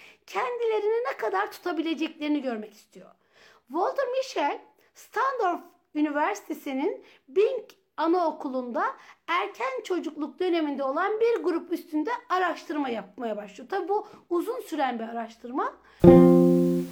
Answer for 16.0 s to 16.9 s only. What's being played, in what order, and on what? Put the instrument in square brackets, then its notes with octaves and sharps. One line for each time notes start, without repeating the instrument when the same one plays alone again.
[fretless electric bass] F3 C4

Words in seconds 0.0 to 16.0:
kendilerini ne kadar tutabileceklerini görmek istiyor. Walter Mischel, Stanford Üniversitesi'nin Bing anaokulunda erken çocukluk döneminde olan bir grup üstünde araştırma yapmaya başlıyor. Tabi bu uzun süren bir araştırma